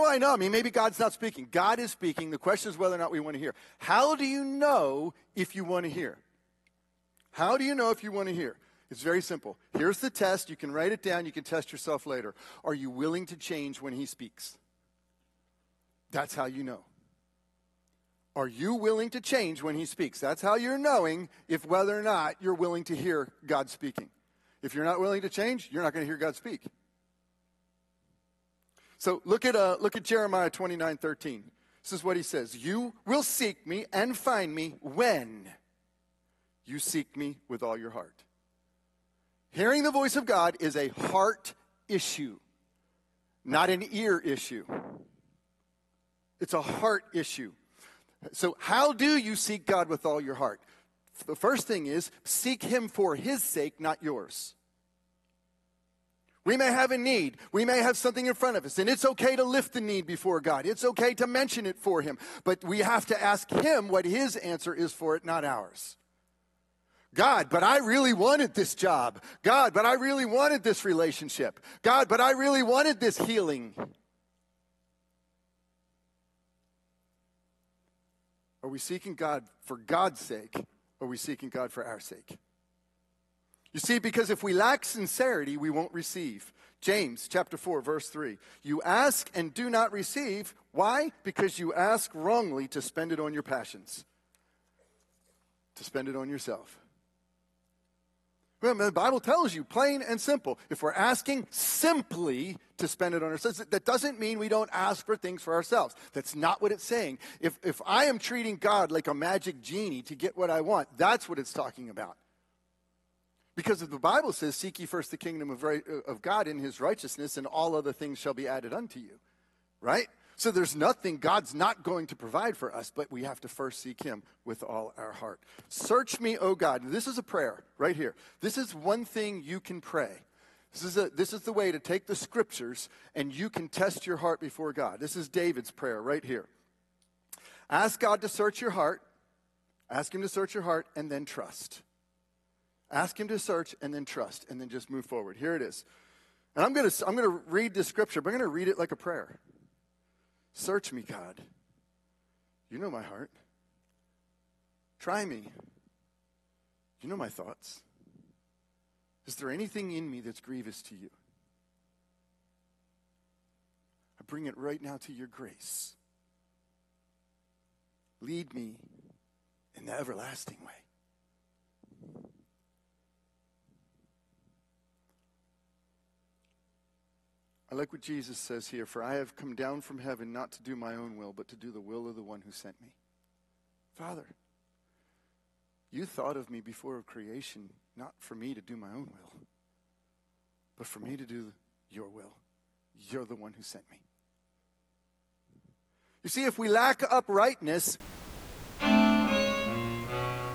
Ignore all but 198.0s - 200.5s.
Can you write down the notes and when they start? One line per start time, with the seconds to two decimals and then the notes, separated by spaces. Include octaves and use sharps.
198.79 A3 C4 D4
199.26 G#3 C#5
199.65 A#2
200.07 B2 C#4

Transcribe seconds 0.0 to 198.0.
do I know? I mean, maybe God's not speaking. God is speaking. The question is whether or not we want to hear. How do you know if you want to hear? How do you know if you want to hear? It's very simple. Here's the test. You can write it down. You can test yourself later. Are you willing to change when he speaks? That's how you know. Are you willing to change when he speaks? That's how you're knowing if whether or not you're willing to hear God speaking. If you're not willing to change, you're not going to hear God speak. So look at, uh, look at Jeremiah 29 13. This is what he says You will seek me and find me when you seek me with all your heart. Hearing the voice of God is a heart issue, not an ear issue. It's a heart issue. So, how do you seek God with all your heart? The first thing is seek Him for His sake, not yours. We may have a need. We may have something in front of us, and it's okay to lift the need before God. It's okay to mention it for Him, but we have to ask Him what His answer is for it, not ours. God, but I really wanted this job. God, but I really wanted this relationship. God, but I really wanted this healing. Are we seeking God for God's sake? Or are we seeking God for our sake? You see, because if we lack sincerity, we won't receive. James chapter 4, verse 3. You ask and do not receive. Why? Because you ask wrongly to spend it on your passions, to spend it on yourself. The Bible tells you, plain and simple. If we're asking simply to spend it on ourselves, that doesn't mean we don't ask for things for ourselves. That's not what it's saying. If, if I am treating God like a magic genie to get what I want, that's what it's talking about. Because if the Bible says, Seek ye first the kingdom of, of God in his righteousness, and all other things shall be added unto you. Right? So there's nothing God's not going to provide for us, but we have to first seek Him with all our heart. Search me, O God. this is a prayer right here. This is one thing you can pray. This is, a, this is the way to take the scriptures and you can test your heart before God. This is David's prayer right here. Ask God to search your heart, ask Him to search your heart, and then trust. Ask Him to search and then trust, and then just move forward. Here it is. And I'm going to I'm going to read this scripture, but I'm going to read it like a prayer. Search me, God. You know my heart. Try me. You know my thoughts. Is there anything in me that's grievous to you? I bring it right now to your grace. Lead me in the everlasting way. I like what Jesus says here For I have come down from heaven not to do my own will, but to do the will of the one who sent me. Father, you thought of me before of creation, not for me to do my own will, but for me to do your will. You're the one who sent me. You see, if we lack uprightness,